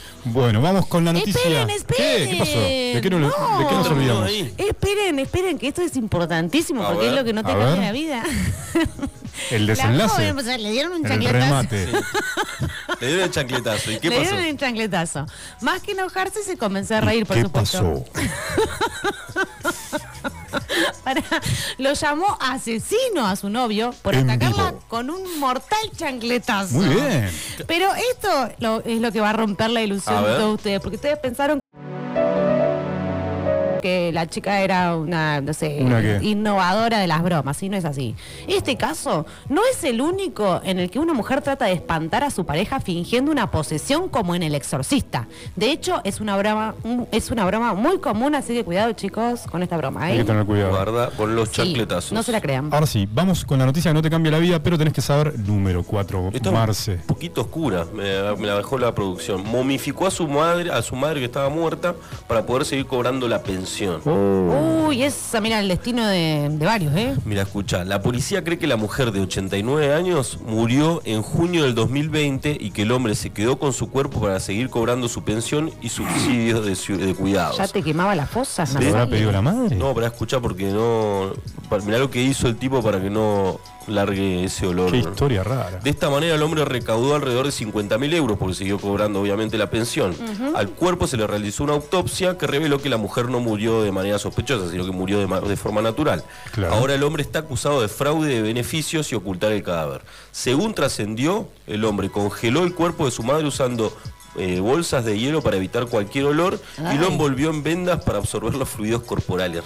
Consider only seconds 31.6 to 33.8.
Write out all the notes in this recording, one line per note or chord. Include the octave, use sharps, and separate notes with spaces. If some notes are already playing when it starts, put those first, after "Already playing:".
D3 F#3 B3
D5 E5
D5
D#5
F#2 D3 F#3 D5 E5
E3 G#3 B3 C#5 D#5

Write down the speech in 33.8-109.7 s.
que la chica era una, no sé, ¿Una innovadora de las bromas, y no es así. Este caso no es el único en el que una mujer trata de espantar a su pareja fingiendo una posesión como en El Exorcista. De hecho, es una broma, un- es una broma muy común, así que cuidado chicos con esta broma. Hay ¿eh? que tener cuidado. Guarda con los Sí, chancletazos. no se la crean. Sí, vamos con la noticia que no te cambia la vida, pero tenés que saber número 4, Está un Marce. poquito oscura, me, me la dejó la producción. Momificó a su madre, a su madre que estaba muerta, para poder seguir cobrando la pensión. Oh. Uy, esa, mira, el destino de, de varios, ¿eh? Mira, escucha, la policía cree que la mujer de 89 años murió en junio del 2020 y que el hombre se quedó con su cuerpo para seguir cobrando su pensión y subsidios de, su- de cuidados. Ya te quemaba las fosas, ¿Se lo habrá pedido la madre? No, para escuchar porque no. para- Mirá lo que hizo el tipo para que no largue ese olor. Qué historia rara. De esta manera el hombre recaudó alrededor de 50 mil euros porque siguió cobrando obviamente la pensión. Al cuerpo se le realizó una autopsia que reveló que la mujer no murió de manera sospechosa, sino que murió de, ma- de forma natural. Claro. Ahora el hombre está acusado de fraude de beneficios y ocultar el cadáver. Según trascendió, el hombre congeló el cuerpo de su madre usando eh, bolsas de hielo para evitar cualquier olor y lo envolvió en vendas para absorber los fluidos corporales.